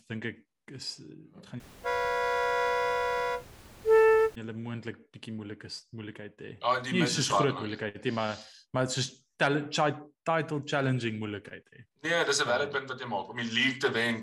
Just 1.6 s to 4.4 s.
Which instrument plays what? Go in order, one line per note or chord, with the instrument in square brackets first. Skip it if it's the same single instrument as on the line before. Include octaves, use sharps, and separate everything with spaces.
[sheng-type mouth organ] B4 C#5 F5
[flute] A4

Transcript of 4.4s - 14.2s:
julle moontlik bietjie moeilik is moeilikheid hê. Ja, die mid so is groot moeilikheid nie, maar maar soos title challenging moeilikheid hê. Nee, dis 'n valid punt wat jy maak. Om die league te wen